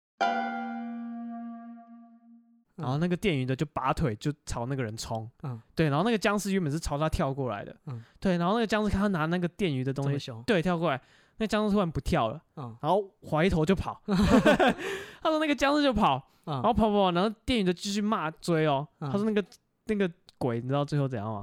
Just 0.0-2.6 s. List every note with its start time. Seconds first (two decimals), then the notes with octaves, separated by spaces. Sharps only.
0.21 A#3 B4 F5 G5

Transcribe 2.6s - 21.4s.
然后那个电鱼的就拔腿就朝那个人冲，嗯，对，然后那个僵尸原本是朝他跳过来的，嗯，对，然后那个僵尸看他拿那个电鱼的东西，对，跳过来，那僵尸突然不跳了，嗯，然后回头就跑， 他说那个僵尸就跑，然后跑跑跑，然后电鱼的继续骂追哦，他说那个那个鬼你知道最后怎样吗？